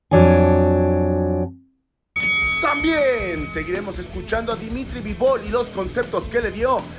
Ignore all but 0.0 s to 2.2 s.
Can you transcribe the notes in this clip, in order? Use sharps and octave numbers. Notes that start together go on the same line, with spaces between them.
F2 F#3 D4 F#4 G#5